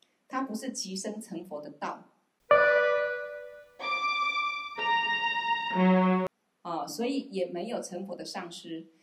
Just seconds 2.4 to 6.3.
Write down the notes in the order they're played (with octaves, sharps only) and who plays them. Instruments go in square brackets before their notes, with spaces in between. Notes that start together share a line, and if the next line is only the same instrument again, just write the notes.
[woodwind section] B4 [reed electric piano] D5
[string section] D6
A#5
F#3